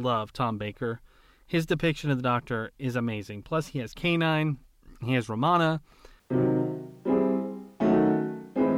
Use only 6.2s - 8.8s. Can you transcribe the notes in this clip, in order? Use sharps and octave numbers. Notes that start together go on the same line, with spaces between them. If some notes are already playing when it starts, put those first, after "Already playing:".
C3 D#3 F#3
G3 C4 E4 G#4
D#3 F#3 A3 C#4 F#4
A2 E3 G#3 C4